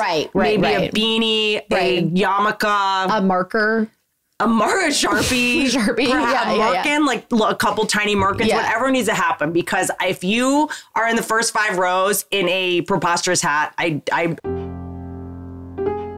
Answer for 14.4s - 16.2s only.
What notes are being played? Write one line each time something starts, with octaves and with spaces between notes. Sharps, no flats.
F1 F2 C3 G4
G4
G#4